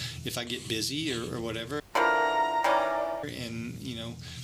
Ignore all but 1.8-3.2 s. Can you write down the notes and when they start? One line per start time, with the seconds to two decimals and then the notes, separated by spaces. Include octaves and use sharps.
1.95 D3 E3 F3 A#4 A#5
2.64 D#3 E3 C#4 D5